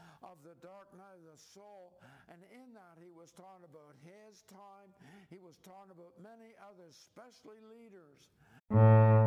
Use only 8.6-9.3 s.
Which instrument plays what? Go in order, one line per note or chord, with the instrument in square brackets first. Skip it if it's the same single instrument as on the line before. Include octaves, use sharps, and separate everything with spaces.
[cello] A2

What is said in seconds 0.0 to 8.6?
of the dark night of the soul, and in that he was talking about his time, he was talking about many others, especially leaders,